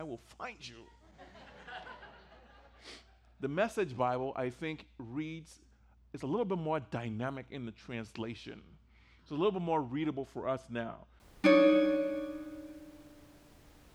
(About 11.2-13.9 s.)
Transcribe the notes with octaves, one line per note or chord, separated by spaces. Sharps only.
D4 D#4 C#5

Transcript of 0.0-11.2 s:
will find you. the Message Bible, I think, reads, it's a little bit more dynamic in the translation. It's a little bit more readable for us now.